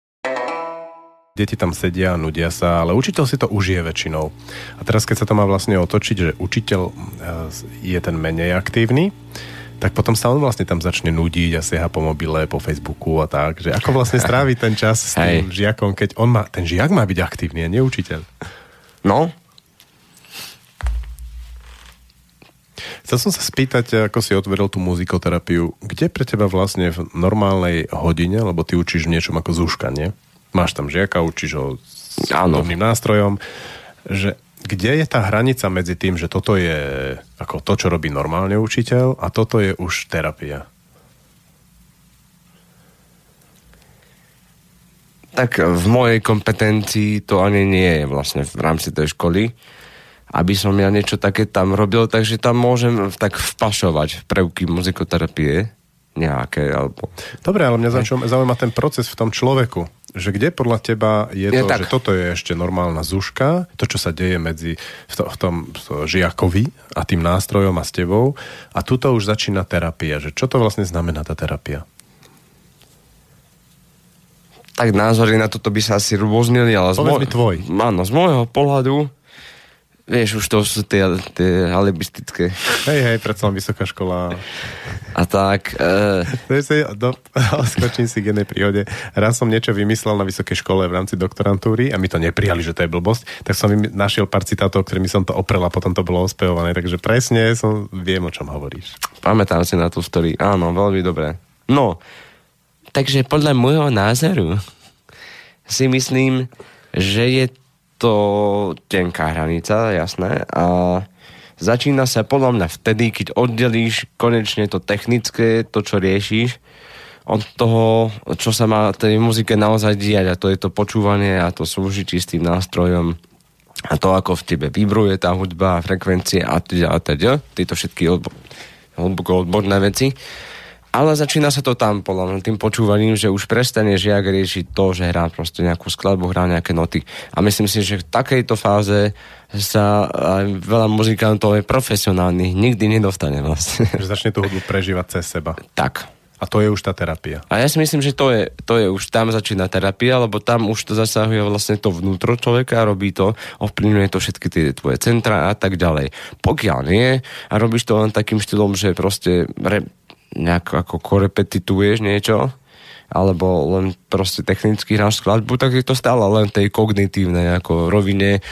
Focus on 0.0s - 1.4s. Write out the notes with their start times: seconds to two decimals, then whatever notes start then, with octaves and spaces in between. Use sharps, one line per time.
0.25 C3
0.36 B2
0.48 E3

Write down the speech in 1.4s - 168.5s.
deti tam sedia a nudia sa, ale učiteľ si to užije väčšinou. A teraz, keď sa to má vlastne otočiť, že učiteľ e, je ten menej aktívny, tak potom sa on vlastne tam začne nudiť a sieha po mobile, po Facebooku a tak. Že ako vlastne strávi ten čas s tým Hej. žiakom, keď on má, ten žiak má byť aktívny a nie učiteľ. no, Chcel som sa spýtať, ako si otvoril tú muzikoterapiu, kde pre teba vlastne v normálnej hodine, lebo ty učíš v niečom ako zúška, nie? Máš tam žiaka, učíš ho s podobným nástrojom, že kde je tá hranica medzi tým, že toto je ako to, čo robí normálne učiteľ a toto je už terapia? tak v mojej kompetencii to ani nie je vlastne v rámci tej školy, aby som ja niečo také tam robil, takže tam môžem tak vpašovať prvky muzikoterapie nejaké, alebo... Dobre, ale mňa zaujíma, zaujíma ten proces v tom človeku. Že kde podľa teba je to, tak. že toto je ešte normálna zuška, to, čo sa deje medzi v, to, v tom v žiakovi a tým nástrojom a s tebou a tuto už začína terapia. Že čo to vlastne znamená tá terapia? Tak názory na toto by sa asi rôznili, ale z, Povedz mi tvoj. Áno, z môjho pohľadu vieš, už to sú tie, tie alibistické Hej, hej, predsa len vysoká škola. a tak. E, Vieš si, do, skočím si k jednej príhode. Raz som niečo vymyslel na vysokej škole v rámci doktorantúry a mi to neprijali, že to je blbosť, tak som našiel pár citátov, ktorými som to oprel a potom to bolo ospevované. Takže presne som, viem, o čom hovoríš. pamätám si na tú story. Áno, veľmi dobré. No, takže podľa môjho názoru si myslím, že je to tenká hranica, jasné, a začína sa podľa mňa vtedy, keď oddelíš konečne to technické, to, čo riešiš, od toho, čo sa má tej muzike naozaj diať a to je to počúvanie a to súžitie s tým nástrojom a to, ako v tebe vibruje tá hudba, frekvencie a teda a teda, tieto všetky odbo- hlboko odborné veci. Ale začína sa to tam, podľa mňa, tým počúvaním, že už prestane žiak riešiť to, že hrá proste nejakú skladbu, hrá nejaké noty. A myslím si, že v takejto fáze sa aj veľa muzikantov je profesionálnych nikdy nedostane vlastne. Že začne tú hudbu prežívať cez seba. tak. A to je už tá terapia. A ja si myslím, že to je, to je už tam začína terapia, lebo tam už to zasahuje vlastne to vnútro človeka, robí to, ovplyvňuje to všetky tie tvoje centra a tak ďalej. Pokiaľ nie a robíš to len takým štýlom, že proste re, nejak ako korepetituješ niečo, alebo len proste technicky hráš skladbu, tak je to stále len tej kognitívnej ako rovine,